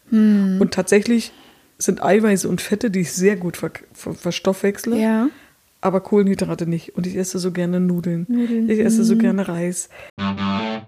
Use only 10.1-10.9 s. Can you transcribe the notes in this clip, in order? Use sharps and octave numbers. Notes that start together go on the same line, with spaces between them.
G2
G2
A2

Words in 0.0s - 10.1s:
Mhm. Und tatsächlich sind Eiweiße und Fette, die ich sehr gut ver ver verstoffwechsle, Ja. aber Kohlenhydrate nicht. Und ich esse so gerne Nudeln. Nudeln, Ich esse so gerne Reis.